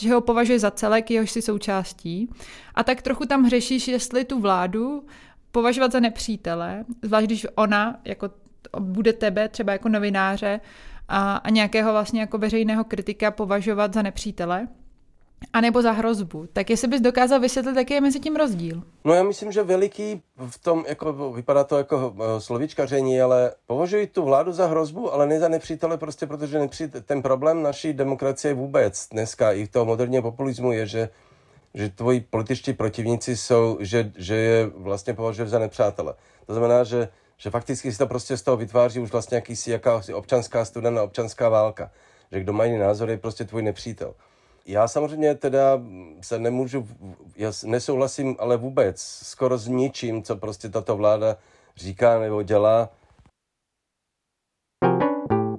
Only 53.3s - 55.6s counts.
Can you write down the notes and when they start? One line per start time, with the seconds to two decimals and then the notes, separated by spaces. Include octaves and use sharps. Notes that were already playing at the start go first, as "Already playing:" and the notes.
54.82 C3 F3 F#4 A#4 G5 G#5
55.00 C#4 D4 B4 C#5
55.30 A2 G4